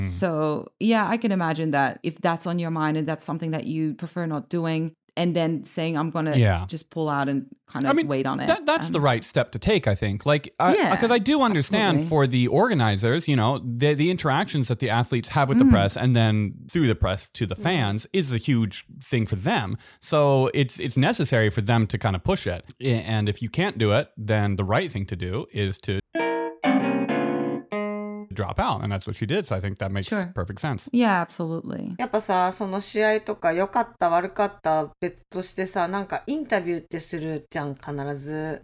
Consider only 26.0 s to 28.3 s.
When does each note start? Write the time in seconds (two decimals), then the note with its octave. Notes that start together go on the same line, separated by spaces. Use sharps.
26.15 E4 A#4
26.64 F#2 G#3 C4 C#4 D5 F#5
26.80 C3 G3 A#3 C#4
27.09 A#2 D3 A3 B3 C#4 F4
27.72 G#3